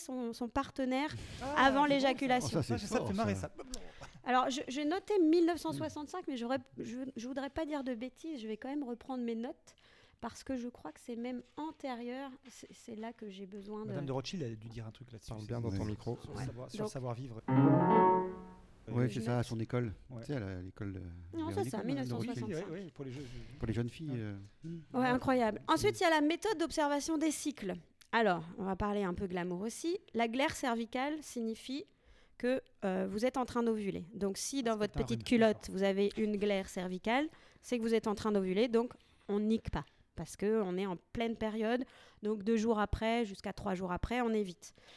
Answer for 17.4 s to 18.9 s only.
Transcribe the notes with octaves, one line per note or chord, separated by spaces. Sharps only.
C3
C#3
D#3
F3
F#3
A3
F#3